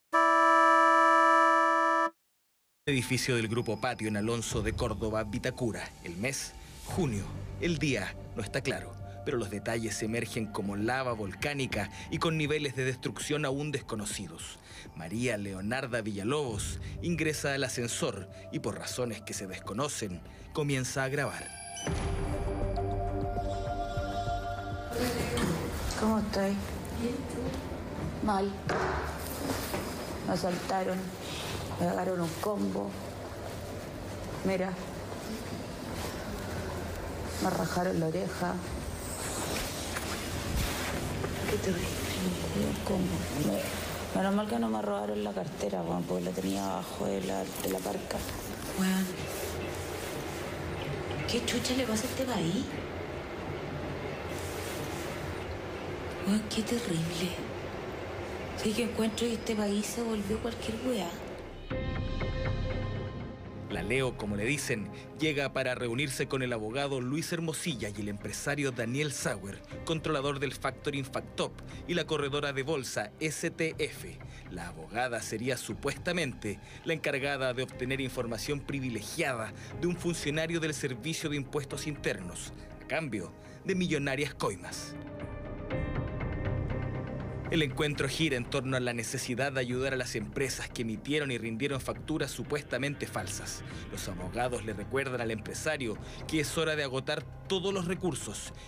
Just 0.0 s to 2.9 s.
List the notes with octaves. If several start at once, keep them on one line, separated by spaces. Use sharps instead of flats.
E4 D5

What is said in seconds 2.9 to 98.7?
edificio del Grupo Patio en Alonso de Córdoba, Vitacura. El mes, junio. El día no está claro, pero los detalles emergen como lava volcánica y con niveles de destrucción aún desconocidos. María Leonarda Villalobos ingresa al ascensor y por razones que se desconocen, comienza a grabar. ¿Cómo estoy? Mal. Me asaltaron, me agarraron un combo. Mira. Me rajaron la oreja. ¿Cómo? Menos mal que no me robaron la cartera, weón, porque la tenía abajo de la, de la parca. Weón. ¿Qué chucha le pasa a este país? Qué terrible. Sí que encuentro que este país se volvió cualquier weá. La Leo, como le dicen, llega para reunirse con el abogado Luis Hermosilla y el empresario Daniel Sauer, controlador del Factoring Factop y la corredora de bolsa STF. La abogada sería supuestamente la encargada de obtener información privilegiada de un funcionario del Servicio de Impuestos Internos, a cambio de millonarias coimas. El encuentro gira en torno a la necesidad de ayudar a las empresas que emitieron y rindieron facturas supuestamente falsas. Los abogados le recuerdan al empresario que es hora de agotar todos los recursos